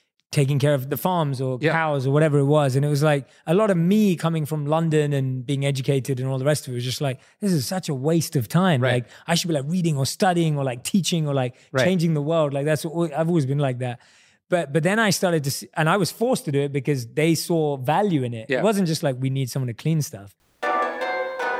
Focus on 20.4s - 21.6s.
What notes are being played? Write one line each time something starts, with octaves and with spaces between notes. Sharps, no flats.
C3 E3 G#3 B3 D5
C#5
B2 F#3 C5
D#3 G3 B3 B4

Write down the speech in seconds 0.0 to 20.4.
taking care of the farms or Yeah. cows or whatever it was. And it was like a lot of me coming from London and being educated and all the rest of it was just like, this is such a waste of time. Right. Like I should be like reading or studying or like teaching or like Right. changing the world. Like that's what I've always been like that. But but then I started to see, and I was forced to do it because they saw value in it. Yeah. It wasn't just like we need someone to clean stuff.